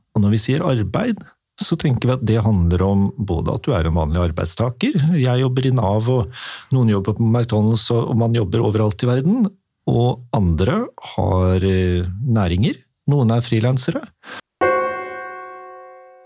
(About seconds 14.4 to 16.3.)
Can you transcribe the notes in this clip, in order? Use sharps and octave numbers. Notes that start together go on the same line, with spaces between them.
F#4 C5